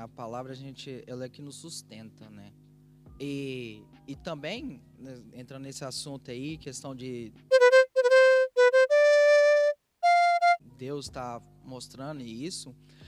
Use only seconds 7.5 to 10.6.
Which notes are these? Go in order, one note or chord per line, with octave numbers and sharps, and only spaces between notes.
C5
B4
C5
C5
B4
C5
B4
C5
D5
F5
F5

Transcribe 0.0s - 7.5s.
A palavra a gente, ela é que nos sustenta, né? E, e também, né, entrando nesse assunto aí, questão de